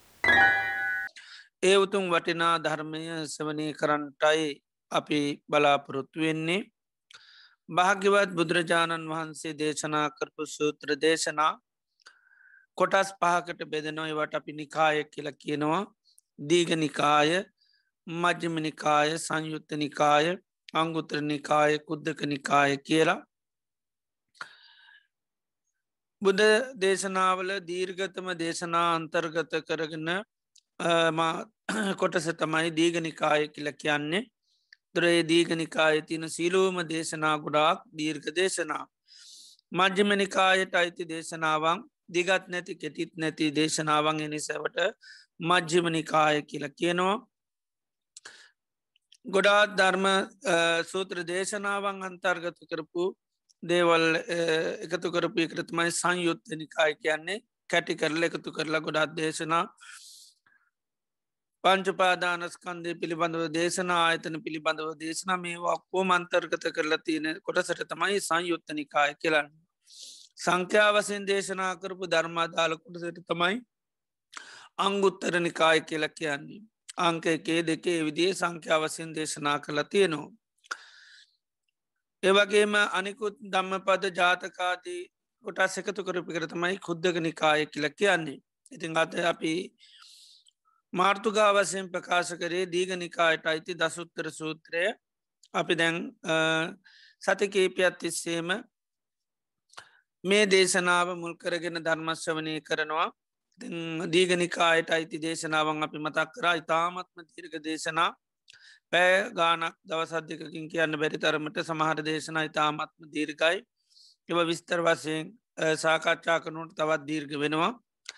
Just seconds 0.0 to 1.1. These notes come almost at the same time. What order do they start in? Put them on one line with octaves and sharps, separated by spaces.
B6 G#6 A#6 G5 F#6